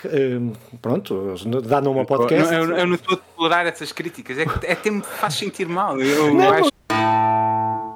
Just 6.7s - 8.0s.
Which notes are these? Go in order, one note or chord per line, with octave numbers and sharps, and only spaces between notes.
A2